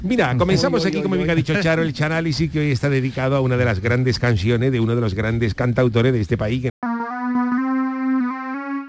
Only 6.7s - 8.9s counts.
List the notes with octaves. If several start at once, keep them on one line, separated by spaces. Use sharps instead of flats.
B3
A#3
A#3
B3
B3
B3
C4
B3
C4
C#4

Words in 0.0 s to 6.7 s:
Mira, comenzamos aquí, como bien ha dicho Charo, el Chanálisis que hoy está dedicado a una de las grandes canciones de uno de los grandes cantautores de este país, que